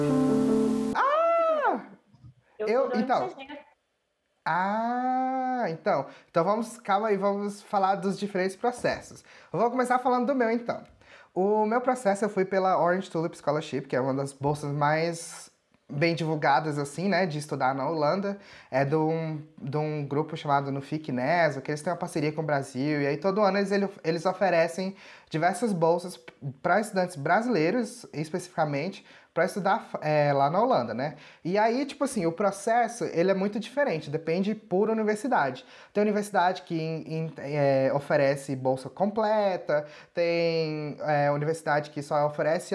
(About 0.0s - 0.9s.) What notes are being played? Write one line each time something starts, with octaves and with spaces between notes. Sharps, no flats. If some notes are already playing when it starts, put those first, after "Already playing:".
Already playing: D3
C4
A3
A3
A3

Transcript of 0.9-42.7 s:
ah! Eu, eu então. Ah, então. Então vamos, calma aí, vamos falar dos diferentes processos. Eu vou começar falando do meu então. O meu processo eu fui pela Orange Tulip Scholarship, que é uma das bolsas mais bem divulgadas, assim, né, de estudar na Holanda. É de um, de um grupo chamado Nufic Neso, que eles têm uma parceria com o Brasil. E aí todo ano eles, eles oferecem diversas bolsas para estudantes brasileiros, especificamente, para estudar é, lá na Holanda, né? E aí, tipo assim, o processo ele é muito diferente, depende por universidade. Tem universidade que in, in, é, oferece bolsa completa, tem é, universidade que só oferece